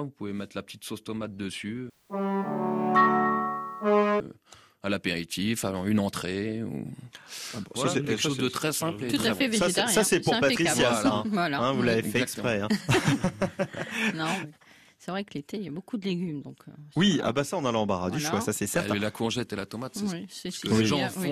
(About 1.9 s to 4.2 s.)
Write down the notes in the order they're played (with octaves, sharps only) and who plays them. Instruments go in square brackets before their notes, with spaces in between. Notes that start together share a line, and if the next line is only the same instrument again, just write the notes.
[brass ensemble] G3
D3 F#3 A3
[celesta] C#6 E6 A#6
[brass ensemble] G#3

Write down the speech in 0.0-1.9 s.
Vous pouvez mettre la petite sauce tomate dessus.